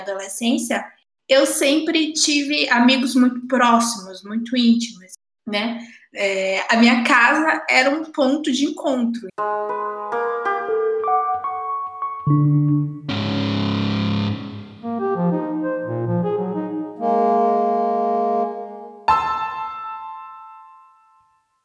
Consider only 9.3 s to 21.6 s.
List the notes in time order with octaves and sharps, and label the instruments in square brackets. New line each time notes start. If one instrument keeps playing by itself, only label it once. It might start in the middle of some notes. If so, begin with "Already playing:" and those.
[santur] G#3
B4
A#3
G4
[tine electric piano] A4
F#5 D6
C#6
C#6
D3 D4
[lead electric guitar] G#2 C#4
[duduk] A#3
G4
F3
D#4
C5
A#2
F3
G#4
F#3
D#4
[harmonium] G#3 A#3
[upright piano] A5 C6 E6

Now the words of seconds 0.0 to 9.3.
adolescência, eu sempre tive amigos muito próximos, muito íntimos, né? É, a minha casa era um ponto de encontro,